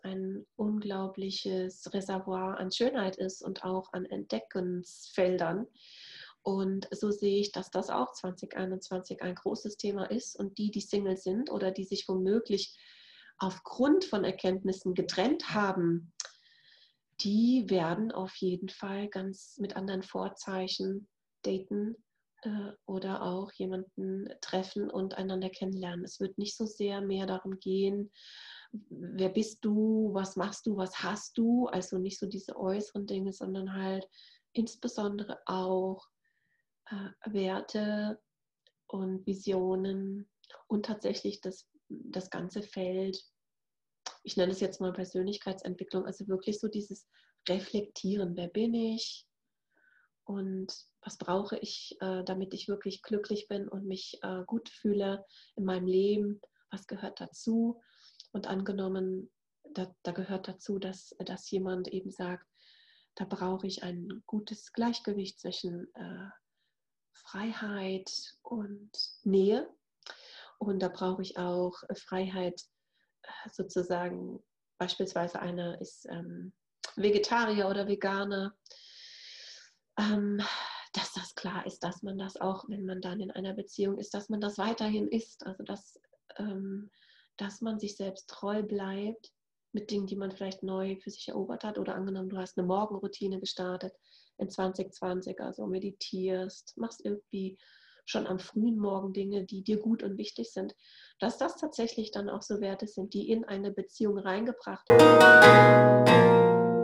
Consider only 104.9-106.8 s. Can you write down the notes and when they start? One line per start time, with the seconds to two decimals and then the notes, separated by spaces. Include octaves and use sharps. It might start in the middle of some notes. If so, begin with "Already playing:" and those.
Already playing: A#2 G#3 B3
104.99 D#4
105.20 F#4
105.42 B2 G#3 B3 G#4
106.06 A#2 F3 A#3